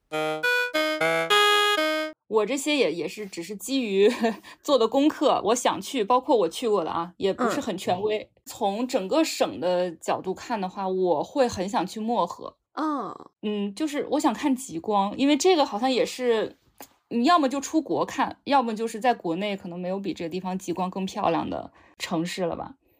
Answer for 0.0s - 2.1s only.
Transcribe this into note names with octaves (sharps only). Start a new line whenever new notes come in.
D#3
B4
D#4
E3
G#4
D#4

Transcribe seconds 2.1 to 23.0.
我这些也也是只是基于做的功课，我想去，包括我去过的啊，也不是很权威。从整个省的角度看的话，我会很想去漠河。嗯，嗯，就是我想看极光，因为这个好像也是，你要么就出国看，要么就是在国内可能没有比这个地方极光更漂亮的城市了吧。